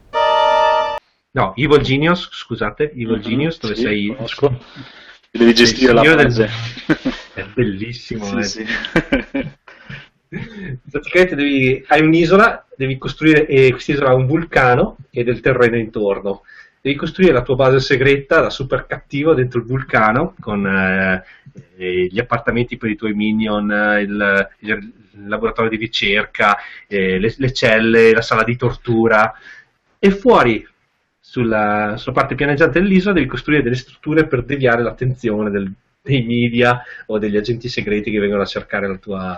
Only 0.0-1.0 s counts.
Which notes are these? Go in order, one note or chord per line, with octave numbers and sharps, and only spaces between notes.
A#4 D5 D#5 A5